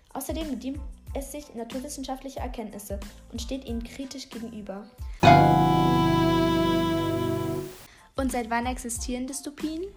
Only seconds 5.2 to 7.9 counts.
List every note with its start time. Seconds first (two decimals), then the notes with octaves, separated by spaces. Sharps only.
5.23 G1 F2 B2 D3 E4 F5 F#5 G#5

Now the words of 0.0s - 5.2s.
Außerdem bedient es sich naturwissenschaftlicher Erkenntnisse und steht ihnen kritisch gegenüber.